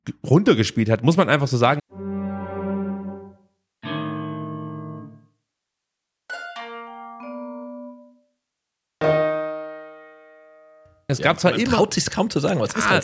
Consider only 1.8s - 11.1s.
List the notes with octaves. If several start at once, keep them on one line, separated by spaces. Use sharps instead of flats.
F#2 G3
A2 D3 D#3
F5 F#6
A#3
G5
B3 D5
D#3 D#4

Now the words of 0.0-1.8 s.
runtergespielt hat, muss man einfach so sagen.